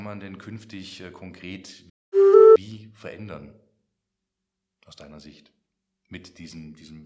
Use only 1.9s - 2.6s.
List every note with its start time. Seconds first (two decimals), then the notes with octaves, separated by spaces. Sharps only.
2.14 G4
2.34 A4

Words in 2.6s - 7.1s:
wie verändern? Aus deiner Sicht? Mit diesem, diesem